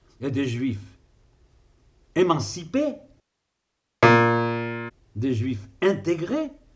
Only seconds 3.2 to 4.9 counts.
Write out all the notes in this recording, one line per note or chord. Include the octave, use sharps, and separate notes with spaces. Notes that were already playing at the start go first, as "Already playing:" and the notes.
A#2